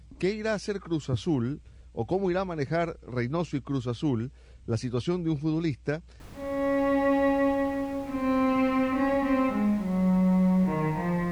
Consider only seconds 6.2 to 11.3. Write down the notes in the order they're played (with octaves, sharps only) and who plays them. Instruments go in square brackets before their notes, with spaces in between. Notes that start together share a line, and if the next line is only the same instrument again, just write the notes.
[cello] C#4
C4
C#4
C4
G#3
F#3
D#3
F3